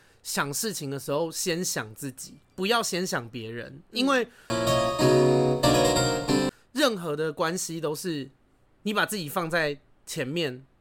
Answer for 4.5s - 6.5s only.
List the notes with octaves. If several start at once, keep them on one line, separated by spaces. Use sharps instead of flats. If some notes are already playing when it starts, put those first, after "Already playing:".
Already playing: A#2 F3 A#3 C#4 E4
C#5 D#5
C#3 F#3 B3 D#4
D3 F#3 A#3 D#4 C5 D5
B4 C#5
A#4 C5
A#4 C5
D3 G3 C4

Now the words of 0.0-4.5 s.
想事情的时候，先想自己，不要先想别人，因为。